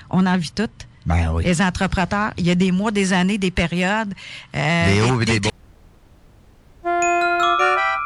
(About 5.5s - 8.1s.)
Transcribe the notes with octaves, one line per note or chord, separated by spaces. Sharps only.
F4
D#7
F6
D6 E6
F#4 D5 F6 D7
E5 G5 B5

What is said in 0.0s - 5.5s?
On en vit toutes. Ben oui. Les entrepreneurs, il y a des mois, des années, des périodes, euh, Des hauts et des bas.